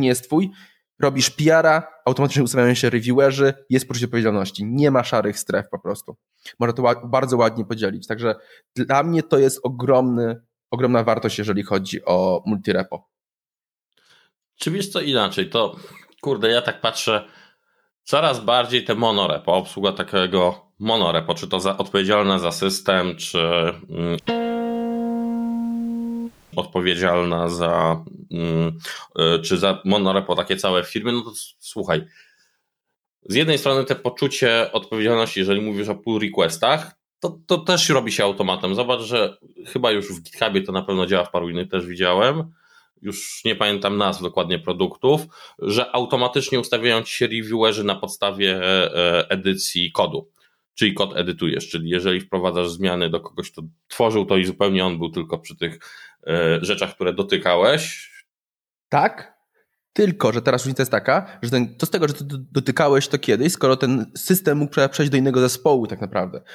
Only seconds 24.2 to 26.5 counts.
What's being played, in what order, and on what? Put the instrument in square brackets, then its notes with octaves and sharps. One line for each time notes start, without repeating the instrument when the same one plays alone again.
[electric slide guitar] A#3 A#4 C5 F5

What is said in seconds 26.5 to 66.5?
odpowiedzialna za, mm, y, czy za monorepo takie całe firmy, no to słuchaj, z jednej strony te poczucie odpowiedzialności, jeżeli mówisz o pull requestach, to, to też robi się automatem. Zobacz, że chyba już w GitHubie to na pewno działa, w paru innych też widziałem, już nie pamiętam nazw dokładnie produktów, że automatycznie ustawiają ci się reviewerzy na podstawie e, edycji kodu. Czyli kod edytujesz, czyli jeżeli wprowadzasz zmiany do kogoś, kto tworzył to i zupełnie on był tylko przy tych e, rzeczach, które dotykałeś. Tak, tylko, że teraz różnica jest taka, że ten, to z tego, że ty dotykałeś to kiedyś, skoro ten system mógł przejść do innego zespołu tak naprawdę.